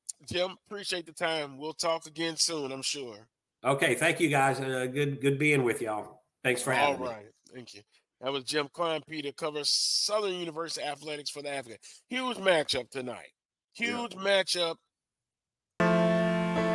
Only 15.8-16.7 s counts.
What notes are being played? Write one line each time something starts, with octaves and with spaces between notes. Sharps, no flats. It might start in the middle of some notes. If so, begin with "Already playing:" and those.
Already playing: F3 A3 E4
A3 E4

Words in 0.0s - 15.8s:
Jim, appreciate the time. We'll talk again soon, I'm sure. Okay. Thank you, guys. Uh, good, good being with y'all. Thanks for having me. All right. Thank you. That was Jim Kleinpeter covers Southern University athletics for the Advocate. Huge matchup tonight. Huge yeah. matchup.